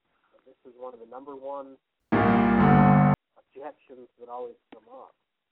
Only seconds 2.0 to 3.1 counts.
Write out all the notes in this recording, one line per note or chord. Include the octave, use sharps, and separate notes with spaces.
C2 A#2 G3 A#3
G1 G2 D3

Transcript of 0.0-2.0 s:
this is one of the number one